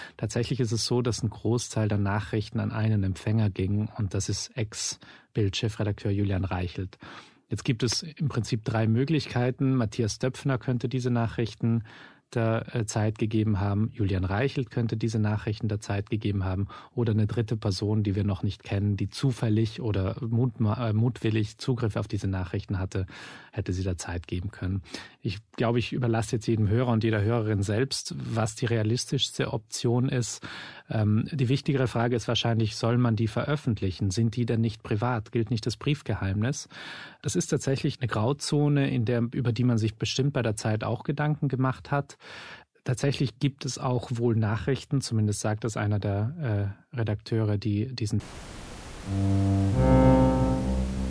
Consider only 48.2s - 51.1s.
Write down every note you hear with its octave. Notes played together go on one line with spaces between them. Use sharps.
G2
B1 C3
C2